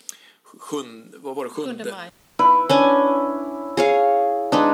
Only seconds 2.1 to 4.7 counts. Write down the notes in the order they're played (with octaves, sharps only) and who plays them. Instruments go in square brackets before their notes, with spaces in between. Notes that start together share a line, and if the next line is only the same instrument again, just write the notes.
[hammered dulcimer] E4 [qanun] B4
[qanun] C#4 D4 G#5
G#4 C#5 F5
[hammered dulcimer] G#3 [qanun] D4 D#4 B4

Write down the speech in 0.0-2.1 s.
sjunde, vad var det, sjunde, Sjunde maj.